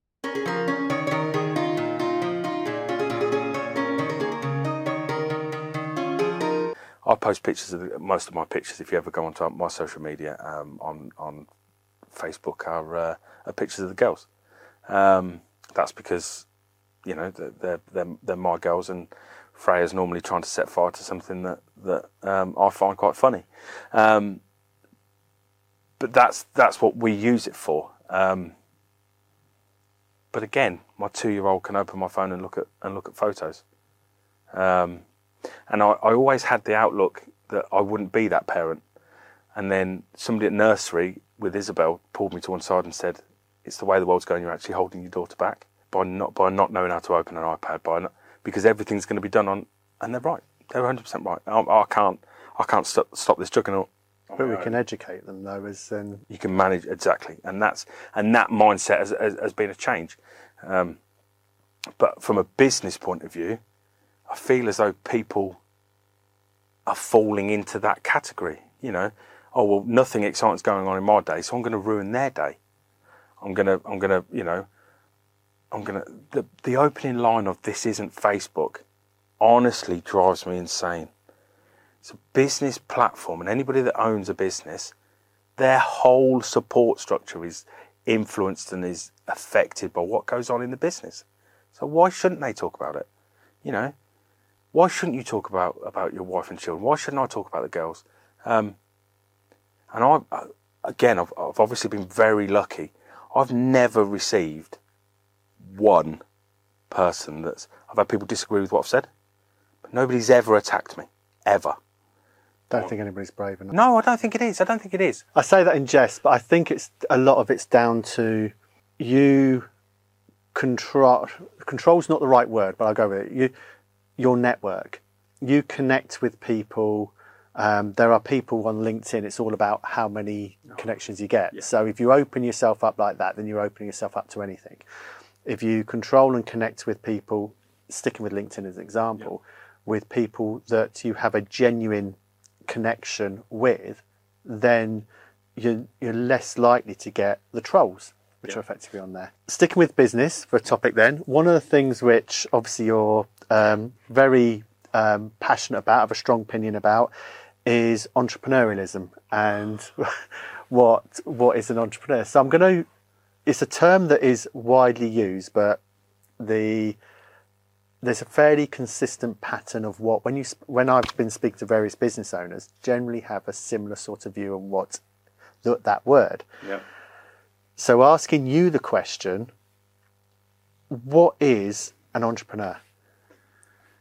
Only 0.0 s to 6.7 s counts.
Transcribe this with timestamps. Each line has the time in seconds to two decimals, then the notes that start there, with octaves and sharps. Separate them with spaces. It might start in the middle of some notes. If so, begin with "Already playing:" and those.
0.24 C#4 A#4
0.35 G#4
0.46 F3 A#4
0.68 C#4
0.90 D#3 C#5
1.07 C#5
1.11 D#3 A#4
1.34 D#3 G#4
1.56 D#4 F4
1.77 A#2
1.99 D#4 F4
2.22 F3
2.44 D#4 F4
2.65 A#2 G#4
2.88 C#4 F4
2.99 G#4
3.10 A#2 F4
3.21 G#4
3.32 C#4 G#4
3.54 A#2 C#5
3.76 C#4 A#4
3.98 D#3 C#5
4.09 A#4
4.20 A#3 G#4
4.32 A#4
4.42 C#3
4.64 D#4 D#5
4.86 D#3 C#5
5.09 D#3 A#4
5.30 D#3
5.52 D#3
5.74 D#3
5.96 C#4 F4
6.19 F3 G#4
6.41 D#4 A#4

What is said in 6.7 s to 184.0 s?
I post pictures of the, most of my pictures. If you ever go onto my social media um, on on Facebook, are, uh, are pictures of the girls. Um, that's because you know they're, they're they're my girls, and Freya's normally trying to set fire to something that that um, I find quite funny. Um, but that's that's what we use it for. Um, but again, my two-year-old can open my phone and look at and look at photos. Um, and I, I always had the outlook that I wouldn't be that parent. And then somebody at nursery with Isabel pulled me to one side and said, "It's the way the world's going. You're actually holding your daughter back by not by not knowing how to open an iPad, by not, because everything's going to be done on." And they're right. They're 100 percent right. I, I can't I can't stop stop this juggernaut. But we can educate them though, as in You can manage exactly, and that's and that mindset has, has, has been a change. Um, but from a business point of view, I feel as though people are falling into that category. You know, oh well, nothing exciting's going on in my day, so I'm going to ruin their day. I'm gonna, I'm gonna, you know, I'm gonna. The the opening line of this isn't Facebook, honestly drives me insane. It's a business platform, and anybody that owns a business, their whole support structure is influenced and is affected by what goes on in the business. So why shouldn't they talk about it? You know, why shouldn't you talk about about your wife and children? Why shouldn't I talk about the girls? Um, and I, again, I've, I've obviously been very lucky. I've never received one person that's. I've had people disagree with what I've said, but nobody's ever attacked me, ever. Don't think anybody's brave enough. No, I don't think it is. I don't think it is. I say that in jest, but I think it's a lot of it's down to you control control's not the right word, but I'll go with it. You your network. You connect with people. Um, there are people on LinkedIn. It's all about how many connections you get. So if you open yourself up like that, then you're opening yourself up to anything. If you control and connect with people, sticking with LinkedIn as an example, with people that you have a genuine connection with, then you're, you're less likely to get the trolls, which are effectively on there. Sticking with business for a topic, then, one of the things which obviously you're um, very um, passionate about, have a strong opinion about, is entrepreneurialism and what what is an entrepreneur. So I'm going to. It's a term that is widely used, but the there's a fairly consistent pattern of what when you when I've been speaking to various business owners, generally have a similar sort of view on what th- that word. Yeah. So asking you the question, what is an entrepreneur?